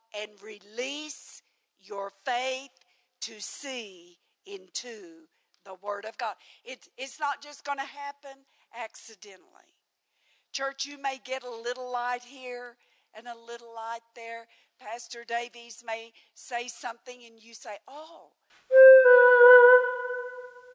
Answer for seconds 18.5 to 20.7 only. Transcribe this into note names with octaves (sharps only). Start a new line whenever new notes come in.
C5
B4